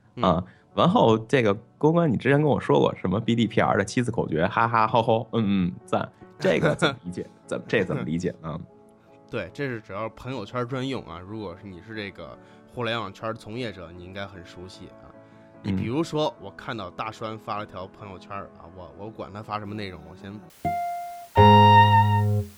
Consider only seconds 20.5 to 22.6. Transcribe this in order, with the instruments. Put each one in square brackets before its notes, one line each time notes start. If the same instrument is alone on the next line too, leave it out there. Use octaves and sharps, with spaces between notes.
[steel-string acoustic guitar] F5
[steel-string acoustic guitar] G#2 [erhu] A#5